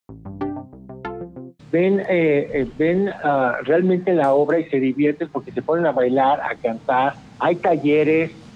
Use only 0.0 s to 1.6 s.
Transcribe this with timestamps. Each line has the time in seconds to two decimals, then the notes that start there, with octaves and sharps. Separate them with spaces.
0.09 A1
0.25 G2
0.41 C3 D4 G4
0.56 C3
0.73 C2
0.89 C3
1.05 C2 F4 A4
1.21 F3
1.36 C3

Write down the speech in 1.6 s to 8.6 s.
Ven eh, eh, ven ah, realmente la obra y se divierten porque se ponen a bailar, a cantar. Hay talleres,